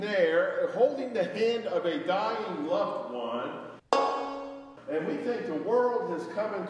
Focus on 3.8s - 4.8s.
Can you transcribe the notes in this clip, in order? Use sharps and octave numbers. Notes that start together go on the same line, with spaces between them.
C#4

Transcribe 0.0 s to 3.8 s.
there holding the hand of a dying loved one